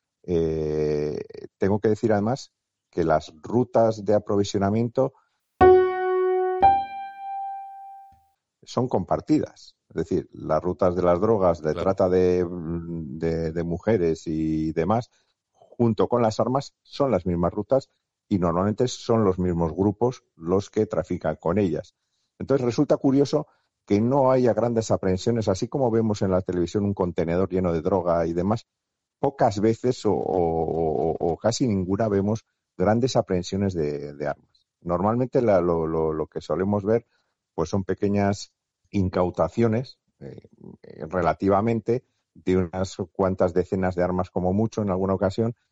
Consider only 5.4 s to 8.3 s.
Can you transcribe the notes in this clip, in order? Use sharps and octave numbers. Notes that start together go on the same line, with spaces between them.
F#4
G5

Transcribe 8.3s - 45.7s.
son compartidas. Es decir, las rutas de las drogas, de trata de, de, mujeres y demás, junto con las armas, son las mismas rutas y normalmente son los mismos grupos los que trafican con ellas. Entonces resulta curioso que no haya grandes aprehensiones, así como vemos en la televisión un contenedor lleno de droga y demás, pocas veces o, casi ninguna vemos grandes aprehensiones de, armas. Normalmente lo, que solemos ver pues son pequeñas incautaciones eh, relativamente de unas cuantas decenas de armas como mucho en alguna ocasión